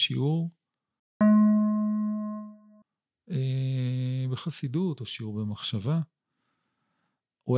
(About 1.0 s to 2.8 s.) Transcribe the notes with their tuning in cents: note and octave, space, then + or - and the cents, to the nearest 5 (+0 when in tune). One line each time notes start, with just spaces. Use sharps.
G#3 +35